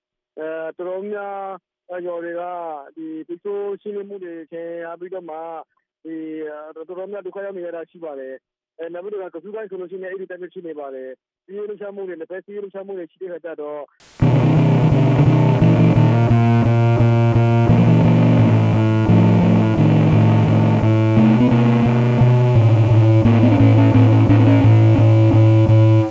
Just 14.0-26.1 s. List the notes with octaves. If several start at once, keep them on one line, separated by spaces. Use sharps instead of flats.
B2 D#3
D3
D#3
B2
D#3
B2 D3
D3
B2 D#3
A#2 E3
E3
A#2 D#3
A#2
A#2
A#2
A#2
A#2 E3
F3
E3
A#2
A2
A2
A2 F3
A2
A2 D#3
A2
A2
A2
B2 A3
B3
B2 A#3
B2
B2
A2
A2
A2 A#3
B3
D4
A2 C#4
C#4
A2 C4
C#4
A2 D4
C4
C#4
A2
A2
A2
A2